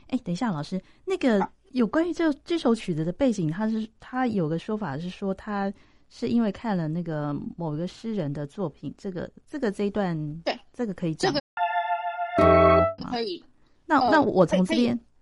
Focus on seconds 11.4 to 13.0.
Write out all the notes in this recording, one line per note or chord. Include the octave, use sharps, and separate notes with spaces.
F5 A5
F2 D#4 G4 D#5 E5 C#6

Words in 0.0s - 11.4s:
哎，等一下，老师，那个有关于这这首曲子的背景，他是他有个说法是说，他是因为看了那个某一个诗人的作品。这个这个这一段，对，这个可以讲吗？